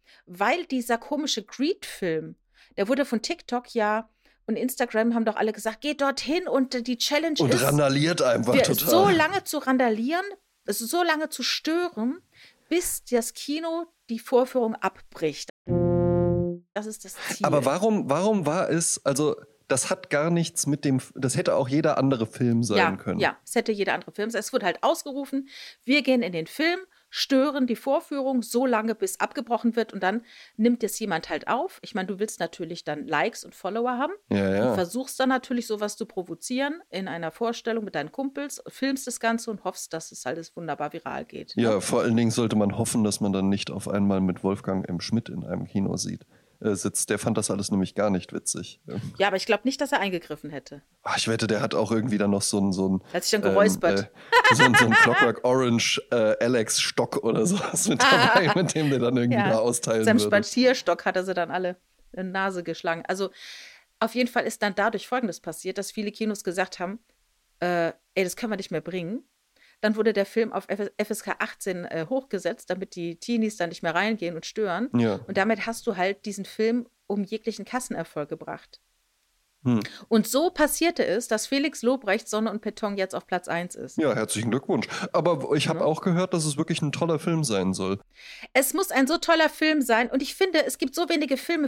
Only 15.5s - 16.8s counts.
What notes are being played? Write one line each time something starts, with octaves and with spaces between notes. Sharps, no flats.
E1 E2 B2 F3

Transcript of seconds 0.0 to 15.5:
weil dieser komische Greed-Film, der wurde von TikTok ja und Instagram haben doch alle gesagt, geht dorthin und die Challenge Und ist randaliert einfach wir total. so lange zu randalieren, so lange zu stören, bis das Kino die Vorführung abbricht.